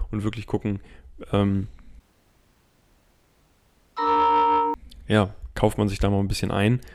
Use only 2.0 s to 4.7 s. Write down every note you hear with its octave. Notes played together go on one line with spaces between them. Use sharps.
D4 A#4 A#5 B5 E6